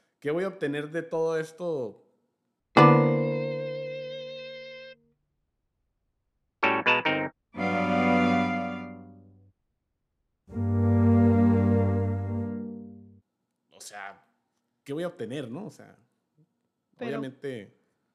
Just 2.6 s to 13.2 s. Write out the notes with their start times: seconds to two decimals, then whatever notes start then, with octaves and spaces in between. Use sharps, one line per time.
2.77 D3 A#3 B3 D4 E4 B4 C5
6.63 A2 G3 C#4 F#4 A4
6.86 B2 G#3 B4 F5 A5 A#5
7.05 G1 C4 D#4 A#4
7.56 G2 F#3 B3 D5 F5
10.51 G2 A#3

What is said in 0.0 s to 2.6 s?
¿qué voy a obtener de todo esto?